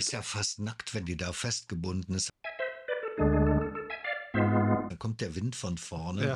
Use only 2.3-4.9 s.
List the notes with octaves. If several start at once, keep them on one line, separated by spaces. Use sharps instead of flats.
E5 G#5
C5 E5
B4 D5
A4
D2 D3 G#3 D4 G#4
G#4
A4
A4
A4
E5 G#5
D5 F5
G#2 G#3 B3 F4 C5 E5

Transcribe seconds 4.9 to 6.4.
Dann kommt der Wind von vorne Ja.